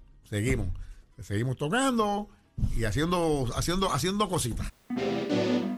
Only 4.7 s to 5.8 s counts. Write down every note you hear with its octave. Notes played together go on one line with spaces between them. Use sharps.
B3
E2 C3 G3 A3 C4
A2 F#3 B3 D4
G3 B3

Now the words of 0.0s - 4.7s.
seguimos, seguimos tocando y haciendo, haciendo, haciendo cositas.